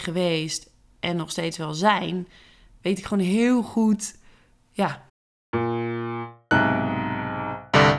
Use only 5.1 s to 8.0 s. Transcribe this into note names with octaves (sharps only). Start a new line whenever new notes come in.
A#2
B1 G#2 C3 F#6
C2 G2 D3 D5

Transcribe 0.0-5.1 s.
geweest en nog steeds wel zijn, weet ik gewoon heel goed ja,